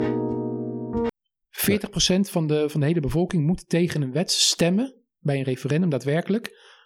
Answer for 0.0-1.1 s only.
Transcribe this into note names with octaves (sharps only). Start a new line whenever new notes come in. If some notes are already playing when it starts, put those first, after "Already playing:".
Already playing: B2 A#3 D#4 G#4
A#3